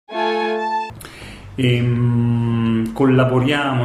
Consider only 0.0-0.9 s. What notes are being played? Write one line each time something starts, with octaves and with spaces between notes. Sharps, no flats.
A3 F4 A4 G#5
A5